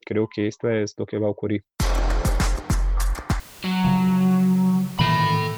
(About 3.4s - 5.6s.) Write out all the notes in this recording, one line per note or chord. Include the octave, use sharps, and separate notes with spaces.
F#3
C#3 F3
A#2 D#3 E3 A4 B5